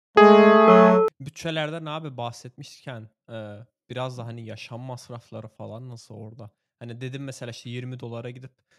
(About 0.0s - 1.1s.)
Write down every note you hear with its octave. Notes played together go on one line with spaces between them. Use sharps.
G#3 A3 G#4
F#3 A4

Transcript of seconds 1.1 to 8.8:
Bütçelerden abi bahsetmişken e, biraz da hani yaşam masrafları falan nasıl orada? Hani dedim mesela işte 20 dolara gidip